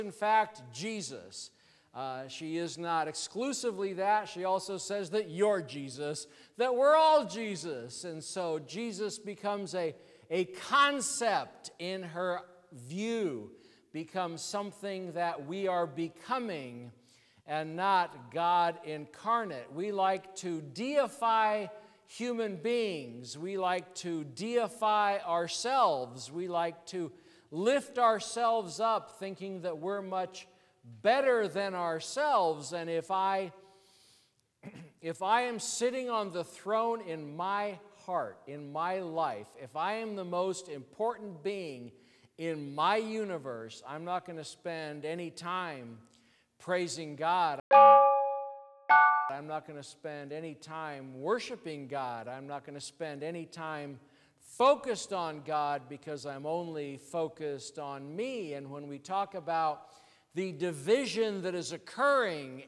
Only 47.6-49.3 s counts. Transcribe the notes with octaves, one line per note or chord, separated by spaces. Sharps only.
C#5 G#5 D6
F#5 A5 D6 F#6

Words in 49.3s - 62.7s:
I'm not going to spend any time worshiping God. I'm not going to spend any time focused on God because I'm only focused on me. And when we talk about the division that is occurring